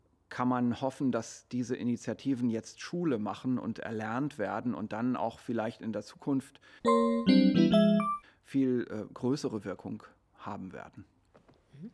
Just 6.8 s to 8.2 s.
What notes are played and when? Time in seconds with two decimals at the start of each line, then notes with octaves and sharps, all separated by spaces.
6.85 A#3 A#4 C#5 C6
7.26 F#3 G3 C4 D4
7.54 E3 G3 B3 D4 E4
7.71 F3 G#3 E5
8.00 D6